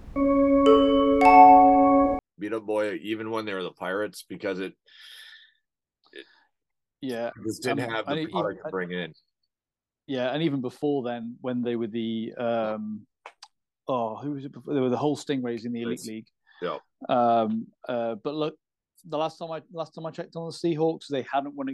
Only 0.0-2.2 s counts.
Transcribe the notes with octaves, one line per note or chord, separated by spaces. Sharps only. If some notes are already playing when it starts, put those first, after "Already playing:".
C#4 C#5
A4
F#5 A5